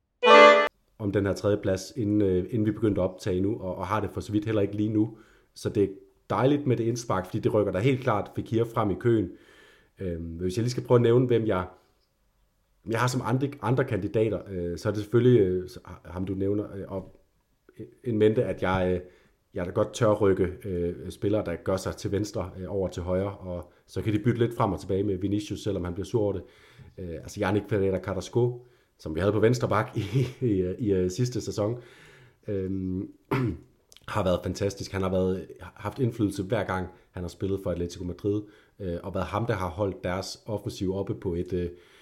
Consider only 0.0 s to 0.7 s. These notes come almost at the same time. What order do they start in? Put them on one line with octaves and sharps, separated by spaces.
B4 A3 D5 D4 G#4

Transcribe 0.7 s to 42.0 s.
om den her tredje plads, inden, øh, inden vi begyndte at optage nu, og, og har det for så vidt heller ikke lige nu. Så det er dejligt med det indspark, fordi det rykker der helt klart Fekir frem i køen. Øh, hvis jeg lige skal prøve at nævne, hvem jeg, jeg har som andre, andre kandidater, øh, så er det selvfølgelig øh, ham, du nævner, øh, og en mente, at jeg, øh, jeg da godt tør rykke øh, spillere, der gør sig til venstre øh, over til højre, og så kan de bytte lidt frem og tilbage med Vinicius, selvom han bliver sur over det. Øh, altså Janik Ferreira Carrasco, som vi havde på venstre bak i, i, i, i sidste sæson, øh, har været fantastisk. Han har været, haft indflydelse hver gang, han har spillet for Atletico Madrid, øh, og været ham, der har holdt deres offensiv oppe på et, øh,